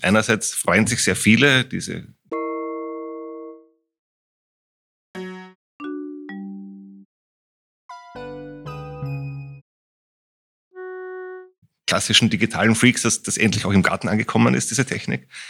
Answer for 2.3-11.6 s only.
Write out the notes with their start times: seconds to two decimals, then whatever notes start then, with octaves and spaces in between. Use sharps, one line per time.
2.32 E4 A#4 D#5 C#6 C7
5.15 F#3
5.80 D4 F#4
6.29 G3
7.89 F5 B5
8.15 G1 D3 D4 B4 F#5
8.65 C#2 D3 B4 G5 D#6 E7
9.02 C#3 D#7
10.74 F#4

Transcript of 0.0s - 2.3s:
Einerseits freuen sich sehr viele, diese